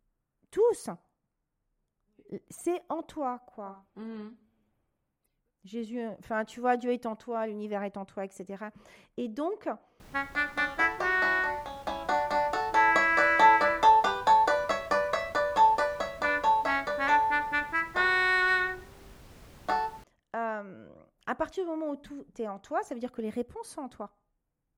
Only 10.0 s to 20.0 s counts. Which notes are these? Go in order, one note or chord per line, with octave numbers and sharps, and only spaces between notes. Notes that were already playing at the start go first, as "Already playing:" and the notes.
C#4
C#4 D4
C#4 D4
E4 F#4 A4
E4 F#4 G4
C#4 E4
D4
C#4
C#4 E4
D4 F#4
D4 F#4
F#4 A4
E4 A4 C#5
C#5 E5
B4 D5
A4 C#5
B4 D5
A4 C#5
G4 B4
A4 C#5
B4 D5
C#5 E5
B4 D5
C#5 E5
B4 D5
A4 C#5
B4 D5
C#5 E5
D4 B4 D5
A4 C#5
C#4 C#5 E5
B4 D5
C#4
D4 A4 C#5
D4
D4
E4
F#4 G4 B4
F#4 A4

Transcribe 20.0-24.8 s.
euh, à partir du moment où tout est en toi, ça veut dire que les réponses sont en toi.